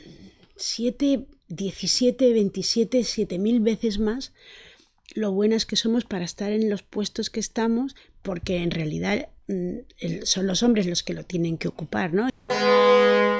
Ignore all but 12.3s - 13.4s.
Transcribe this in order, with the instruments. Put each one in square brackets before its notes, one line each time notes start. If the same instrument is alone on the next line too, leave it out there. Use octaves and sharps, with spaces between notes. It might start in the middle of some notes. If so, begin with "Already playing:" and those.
[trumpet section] G#3 [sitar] B3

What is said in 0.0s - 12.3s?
siete 17, 27, 7000 veces más lo buenas que somos para estar en los puestos que estamos, porque en realidad mm, son los hombres los que lo tienen que ocupar, ¿no?